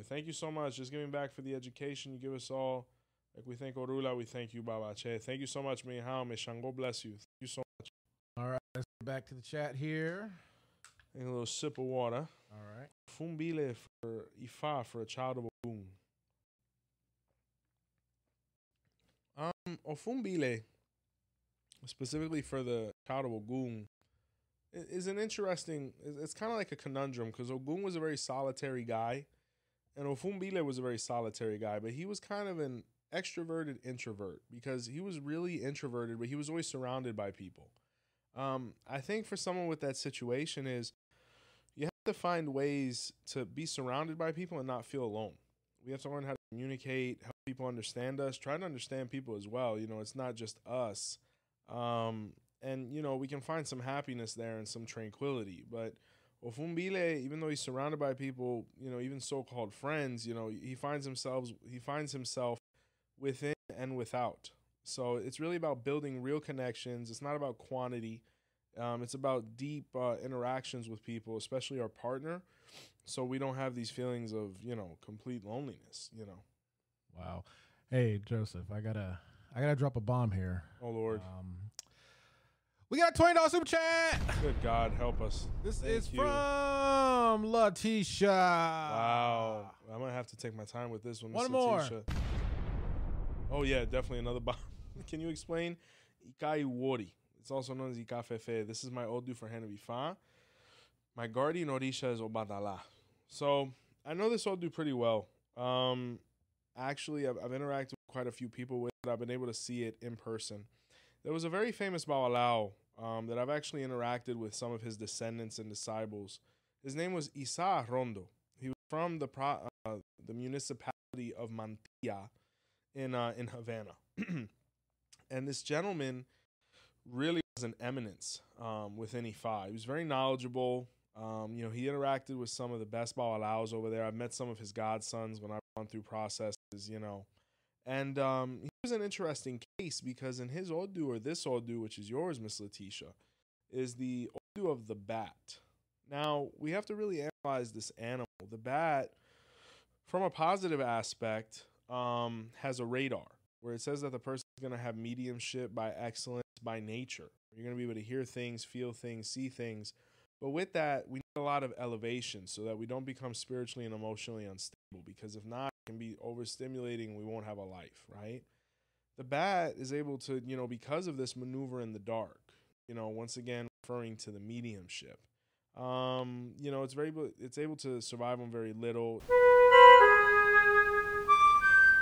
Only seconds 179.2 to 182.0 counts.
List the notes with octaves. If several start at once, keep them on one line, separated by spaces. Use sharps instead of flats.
B4
B4 C5 B5 F6
G#4
D6
G6